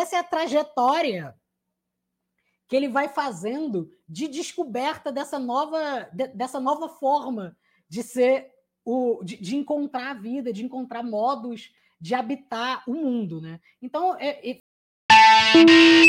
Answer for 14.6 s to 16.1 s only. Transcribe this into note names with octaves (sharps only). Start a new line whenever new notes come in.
A3 A5
E4
A#4 C5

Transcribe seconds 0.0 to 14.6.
essa é a trajetória que ele vai fazendo de descoberta dessa nova, de, dessa nova forma de ser o, de, de, encontrar a vida, de encontrar modos de habitar o mundo, né? Então é,